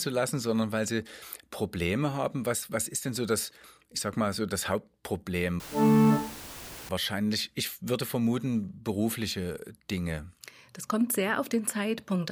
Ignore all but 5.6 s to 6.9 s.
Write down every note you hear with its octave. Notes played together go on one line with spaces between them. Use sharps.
D3 A3 D4 A4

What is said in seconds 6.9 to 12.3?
Wahrscheinlich, ich würde vermuten, berufliche Dinge. Das kommt sehr auf den Zeitpunkt